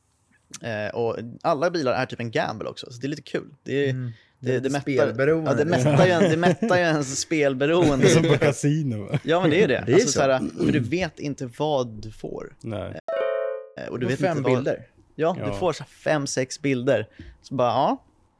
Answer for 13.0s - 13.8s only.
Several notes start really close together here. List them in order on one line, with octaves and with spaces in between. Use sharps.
E5 C#5 C5 A4